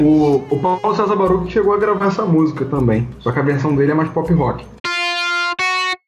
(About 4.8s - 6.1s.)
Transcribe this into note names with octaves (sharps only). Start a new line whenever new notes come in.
F4
F#4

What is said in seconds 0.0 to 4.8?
O, o Paulo César Baruch chegou a gravar essa música também. Só que a versão dele é mais pop rock.